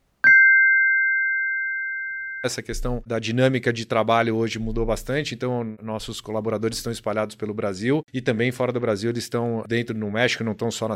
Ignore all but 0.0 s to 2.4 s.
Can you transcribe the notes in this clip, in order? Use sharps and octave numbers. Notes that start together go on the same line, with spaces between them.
G6 C7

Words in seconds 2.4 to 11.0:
Essa questão da dinâmica de trabalho hoje mudou bastante, então nossos colaboradores estão espalhados pelo Brasil e também fora do Brasil eles estão dentro no México, não estão só na